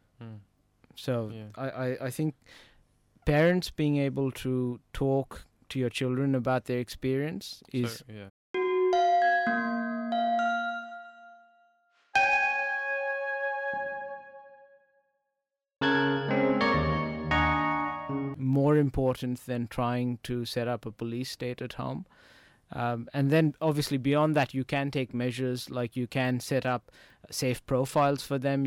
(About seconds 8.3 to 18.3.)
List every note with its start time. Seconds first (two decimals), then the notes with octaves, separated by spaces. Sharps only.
8.54 F#4
8.93 F5
9.22 G#6
9.47 A#3
10.12 F5
10.39 F6
12.15 C#5 G5 G#5 D#7
15.81 C#3 A#4 A5 F#6 G#6
16.28 G#3 C4 C#4
16.61 A#3 C#5 D5 A#5 C#6
16.74 D#2
17.31 D4 D#5 F#5 G#5 A#5 C#6
18.09 C#3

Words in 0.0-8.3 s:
Mm. So Yeah. I, I, I think parents being able to talk to your children about their experience is So, yeah.